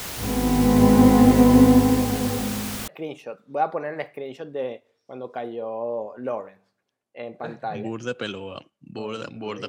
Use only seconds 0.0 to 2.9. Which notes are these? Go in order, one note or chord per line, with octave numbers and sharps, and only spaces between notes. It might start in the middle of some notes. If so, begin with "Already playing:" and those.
G#1 G#3 B3 C4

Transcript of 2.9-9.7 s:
screenshot. Voy a poner el screenshot de cuando cayó Lawrence en pantalla. Burda pelúa, burda, burda